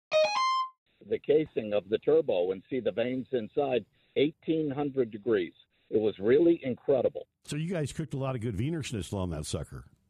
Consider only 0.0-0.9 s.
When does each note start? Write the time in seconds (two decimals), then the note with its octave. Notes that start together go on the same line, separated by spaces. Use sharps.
0.13 D#5
0.25 G#5
0.37 C6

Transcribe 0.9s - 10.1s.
the casing of the turbo and see the veins inside, eighteen hundred degrees. It was really incredible. So you guys cooked a lot of good Wiener Schnitzel on that sucker.